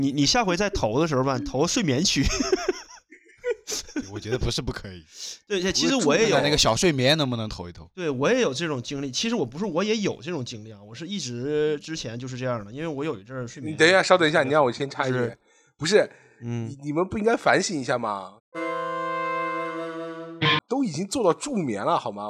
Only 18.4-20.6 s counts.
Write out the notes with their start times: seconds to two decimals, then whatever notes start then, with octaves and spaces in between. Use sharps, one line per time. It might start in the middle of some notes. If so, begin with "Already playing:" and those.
18.55 E3 C5
20.42 D#3 B3 C6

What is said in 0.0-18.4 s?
你你下回再投的时候吧，投睡眠区。我觉得不是不可以。对，其实我也有那个小睡眠能不能投一投？对我也有这种经历。其实我不是我也有这种经历啊，我是一直之前就是这样的，因为我有一阵儿睡眠。你等一下，稍等一下，你让我先插一句，不是嗯你，们不应该反省一下吗？